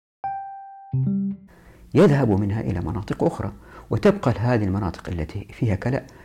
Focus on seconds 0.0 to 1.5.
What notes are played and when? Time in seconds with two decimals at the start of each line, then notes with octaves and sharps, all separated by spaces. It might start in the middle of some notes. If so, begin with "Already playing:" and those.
0.24 G5
0.93 C3
1.07 G3